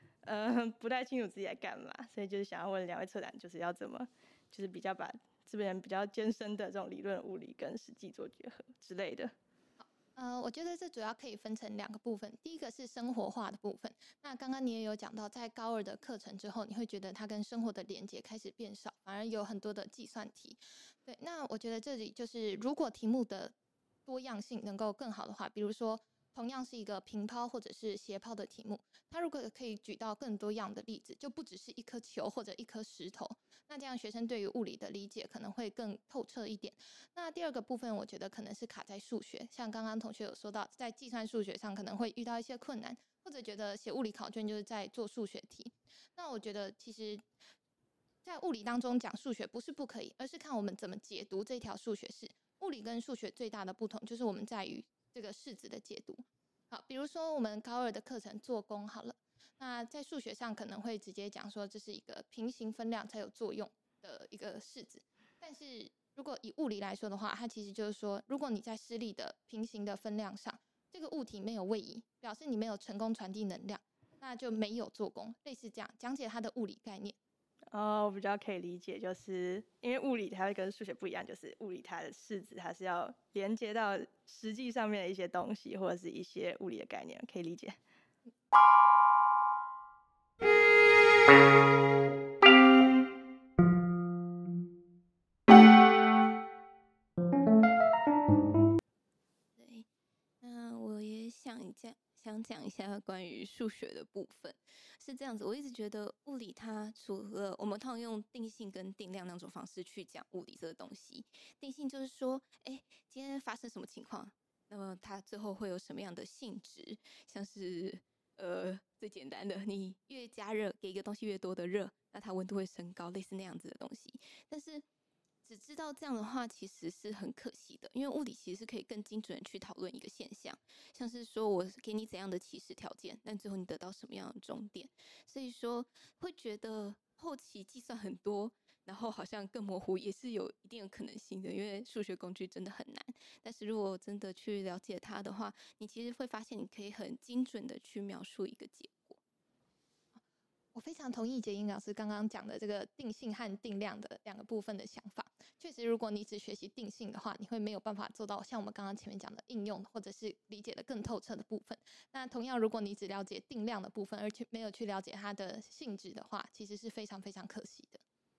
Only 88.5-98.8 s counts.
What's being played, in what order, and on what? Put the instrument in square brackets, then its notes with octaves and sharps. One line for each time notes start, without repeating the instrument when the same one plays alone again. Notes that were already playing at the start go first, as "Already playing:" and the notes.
[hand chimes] G#5 B5 C6 D6 F6
[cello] G#4 A#4
[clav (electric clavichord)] C#3
[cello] C4 [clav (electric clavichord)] G4 F5
[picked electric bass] F3
[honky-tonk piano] A3 G4 F#5
[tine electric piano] F3
C#4
A3
F5
E5
A#5
D4
G#2
E4